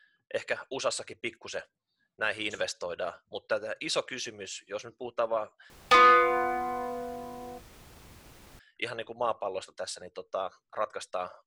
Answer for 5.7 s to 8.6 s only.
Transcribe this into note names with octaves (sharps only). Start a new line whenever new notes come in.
B3 F4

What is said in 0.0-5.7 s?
ehkä USAssakin pikkusen näihin investoidaan, mutta tämä iso kysymys, jos me puhutaan vaan